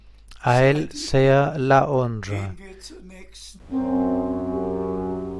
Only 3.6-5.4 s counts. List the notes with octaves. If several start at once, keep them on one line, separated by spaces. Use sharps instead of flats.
F#2 C4
G4